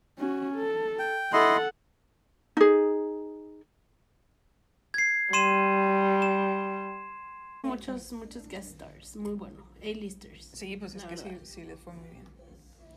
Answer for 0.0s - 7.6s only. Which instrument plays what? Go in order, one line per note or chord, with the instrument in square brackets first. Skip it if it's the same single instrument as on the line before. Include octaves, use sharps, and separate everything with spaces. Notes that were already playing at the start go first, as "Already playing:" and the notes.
[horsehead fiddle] C#4 F#4
A4
[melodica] G5
[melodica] E4 D#5 C6 [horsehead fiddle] A4 F#5
[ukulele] D#4 G#4
[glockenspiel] G#6 C7
[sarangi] G3 [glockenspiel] C6 D#7 E7
[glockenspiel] E7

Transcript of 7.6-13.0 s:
muchos, muchos guest stars. Muy bueno. A-listers. Sí, pues es que sí, verdad. sí les fue muy bien.